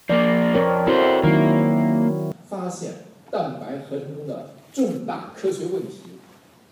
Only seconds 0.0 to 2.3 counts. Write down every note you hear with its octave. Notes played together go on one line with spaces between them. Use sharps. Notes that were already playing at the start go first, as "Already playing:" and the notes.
F3 A#3 D5
F2 C4 A#4 C#5
C4 E4 F#4 A4 C5
D#3 F#3 A#3 E4